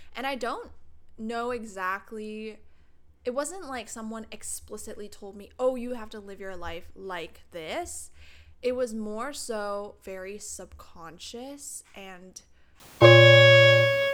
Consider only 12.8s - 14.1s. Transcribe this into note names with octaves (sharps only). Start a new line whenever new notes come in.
A#2 C#5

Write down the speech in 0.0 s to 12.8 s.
and I don't know exactly it wasn't like someone explicitly told me, oh, you have to live your life like this. It was more so very subconscious and